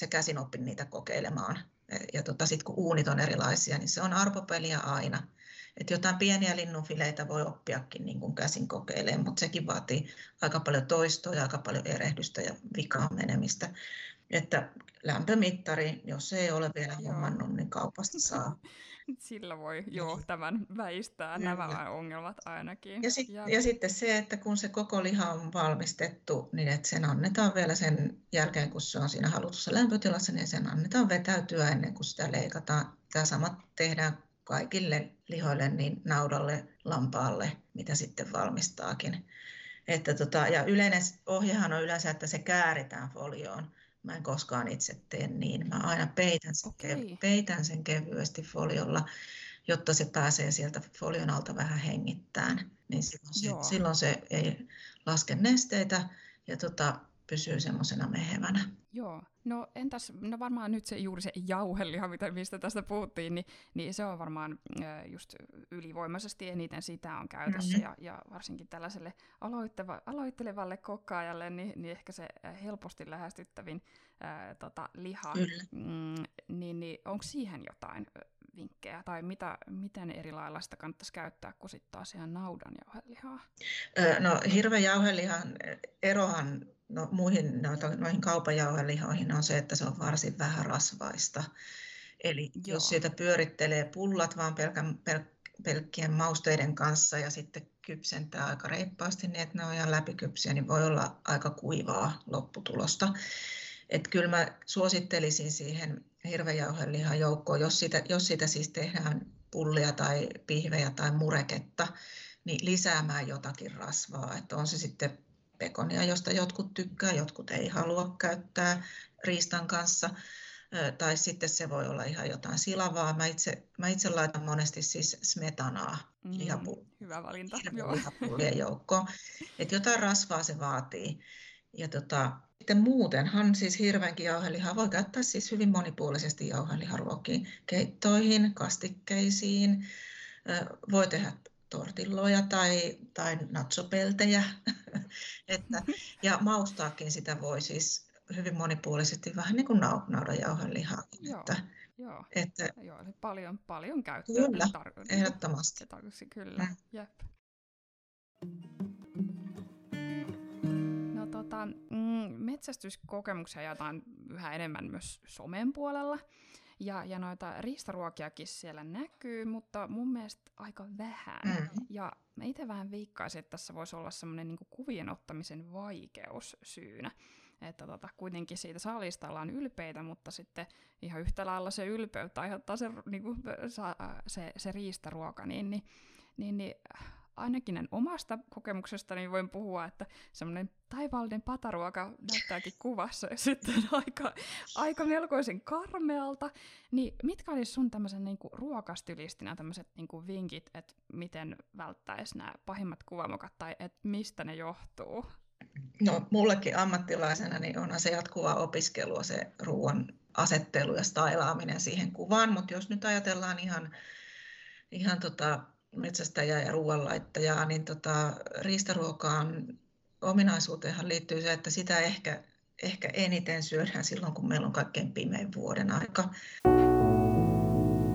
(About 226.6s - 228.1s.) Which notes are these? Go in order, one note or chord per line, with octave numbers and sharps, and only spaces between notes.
B1 F#4
A2
E3
B1